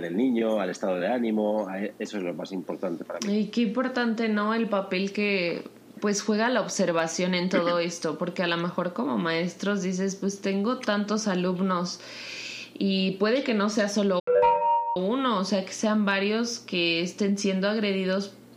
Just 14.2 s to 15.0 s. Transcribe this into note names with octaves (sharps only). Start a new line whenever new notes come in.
B4
D5
A#5